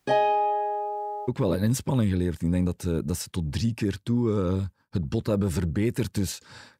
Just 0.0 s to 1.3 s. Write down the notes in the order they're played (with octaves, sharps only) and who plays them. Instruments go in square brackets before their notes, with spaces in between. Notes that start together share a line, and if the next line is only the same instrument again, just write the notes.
[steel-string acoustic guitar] G#4 D#5 G#5